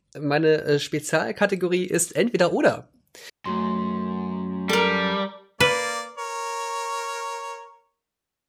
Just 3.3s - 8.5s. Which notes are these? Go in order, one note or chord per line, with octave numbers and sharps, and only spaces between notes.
F#2 A3 F#4 C6
G3 A4 A#4
A#3 B4 D5
A#4 C#5